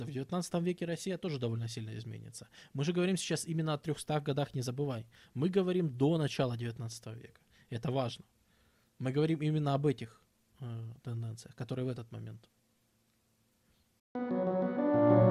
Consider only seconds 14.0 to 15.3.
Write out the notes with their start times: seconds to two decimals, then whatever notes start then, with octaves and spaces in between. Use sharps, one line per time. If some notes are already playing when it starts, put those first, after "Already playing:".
14.15 B3
14.31 F#3
14.47 F#3
14.62 B3
14.78 D4
14.94 A#2
15.10 F#3